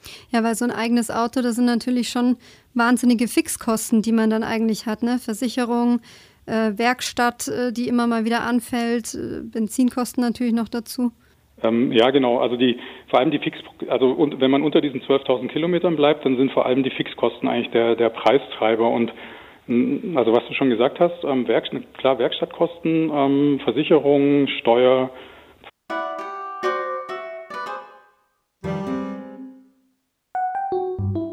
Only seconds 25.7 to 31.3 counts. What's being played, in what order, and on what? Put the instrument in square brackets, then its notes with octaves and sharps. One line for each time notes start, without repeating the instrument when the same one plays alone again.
[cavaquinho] E4 D5 F#5
G4 F#5
F#4 C5 D5 D6
F#4 E5
B4 D5
G#4 C5
[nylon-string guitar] D#3 F3 B4 [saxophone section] G3
[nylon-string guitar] G#3 B3 C4
[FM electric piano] F#5
G5
F#4
G2
E4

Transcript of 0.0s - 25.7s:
Ja, weil so ein eigenes Auto, das sind natürlich schon wahnsinnige Fixkosten, die man dann eigentlich hat, ne? Versicherung, äh, Werkstatt, äh, die immer mal wieder anfällt, äh, Benzinkosten natürlich noch dazu. Ähm, ja, genau. Also die, vor allem die Fix, also und wenn man unter diesen 12.000 Kilometern bleibt, dann sind vor allem die Fixkosten eigentlich der, der Preistreiber und mm, also was du schon gesagt hast, ähm, Werk, klar Werkstattkosten, ähm, Versicherung, Steuer,